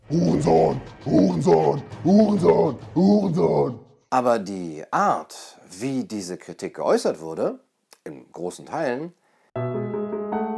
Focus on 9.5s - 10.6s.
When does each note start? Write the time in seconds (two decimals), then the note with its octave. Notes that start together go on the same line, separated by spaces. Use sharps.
9.56 B2 E5
9.74 G#3
9.94 G#3
10.13 G#3
10.32 A3 F#5